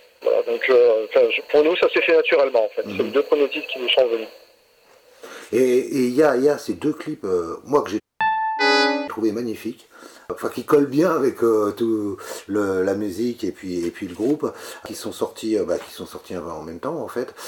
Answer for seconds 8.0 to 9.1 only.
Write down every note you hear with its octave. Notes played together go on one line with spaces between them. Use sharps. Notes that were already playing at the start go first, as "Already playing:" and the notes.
A5
C#4 D4 G#4 B4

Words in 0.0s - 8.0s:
Voilà, donc euh, pour nous, ça s'est fait naturellement en fait. C'est les deux premiers titres qui nous sont venus. Et et il y a, il y a ces deux clips, euh, moi que j'ai